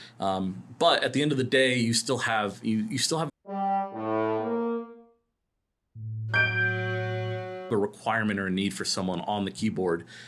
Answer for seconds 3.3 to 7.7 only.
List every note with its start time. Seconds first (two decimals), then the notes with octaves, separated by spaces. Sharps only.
3.47 G3
3.93 A2
4.40 A#3
5.95 A2
6.34 F#3 G6 D7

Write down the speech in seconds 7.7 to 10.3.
a requirement or a need for someone on the keyboard